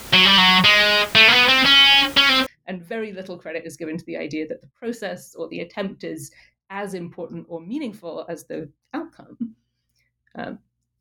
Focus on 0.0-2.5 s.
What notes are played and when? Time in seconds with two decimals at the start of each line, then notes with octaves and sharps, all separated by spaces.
0.14 F#3
0.26 G3
0.38 F#3
0.64 G#3
1.15 A3
1.28 A#3
1.32 B3
1.49 C4
1.65 C#4
2.17 C#4
2.29 C4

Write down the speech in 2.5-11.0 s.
and very little credit is given to the idea that the process or the attempt is as important or meaningful as the outcome um,